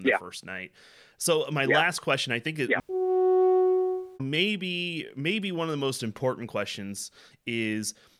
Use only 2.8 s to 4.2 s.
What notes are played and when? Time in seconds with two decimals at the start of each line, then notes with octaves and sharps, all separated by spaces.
2.91 F#4